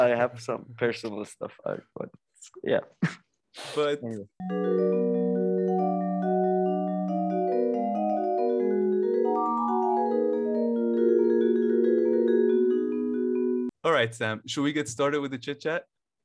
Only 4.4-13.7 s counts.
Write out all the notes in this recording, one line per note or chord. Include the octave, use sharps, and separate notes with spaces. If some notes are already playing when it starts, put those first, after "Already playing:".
Already playing: F#3
D4 G#4 B4
F#4 A#4
F#3
A#4 D5
B3
F#3
F#4
F#3
F#5
D4 D5 F5
F#3
F#4 D#5 F#5
F#3
D4
F#3
D#4 D5 F5
F#4 D5 F5
B4
B3 A#4 D5
G#3 D5 F5
D#4 D#5 F#5
D5 F5
F#4
D5 F5
B3 A#4 D5
F#4 A#4
G#3 G#4
F#4
F#4
G#4
A#3 F#4 A#4
G#4 B4
D#4 F#5 A#5
A#5 D6
A#3 A#5 D6
G#5 B5
F#4 F#5 A#5
F5 G#5
A#3
G#4 B4
A#4
D#4 G#4 B4
A#3 G#4
D#5
A#3 A#4 D5
F4
G#4
F4 F#4 A#4
G#4
A#3
A#4
G#4
A#3 F#4
G#4
F4
F#4 A#4
F4 G#4 B4
G#4 B4
A#3
F#4 A#4
F#4 G#4
B3 F#4
D#4 G#4
B3
F#4
B3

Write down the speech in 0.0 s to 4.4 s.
I have some personal stuff. I, but yeah. But anyway.